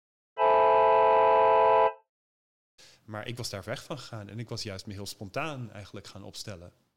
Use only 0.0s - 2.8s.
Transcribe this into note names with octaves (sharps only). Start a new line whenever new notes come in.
A4 C5 E5 G#5 A5 B5